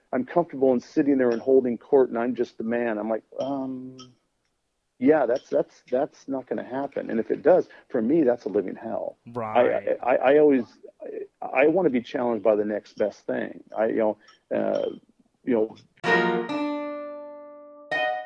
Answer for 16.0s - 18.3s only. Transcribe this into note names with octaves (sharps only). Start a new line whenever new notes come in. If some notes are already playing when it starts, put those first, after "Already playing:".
F3 F#3 G#3 A#3 F4 A#4
D4
D#5 F#5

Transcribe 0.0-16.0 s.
i'm comfortable and sitting there and holding court and i'm just the man. I'm like um yeah that's that's that's not going to happen. And if it does for me that's a living hell. Right. I, I, I always I, I want to be challenged by the next best thing. I you know uh, you know